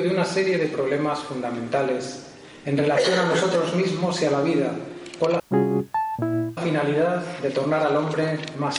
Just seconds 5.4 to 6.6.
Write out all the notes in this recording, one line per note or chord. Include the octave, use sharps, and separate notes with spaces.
C3 G3 C#4 F4 F#4 G#4
A5
A#2 E4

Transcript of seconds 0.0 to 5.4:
de una serie de problemas fundamentales en relación a nosotros mismos y a la vida, con la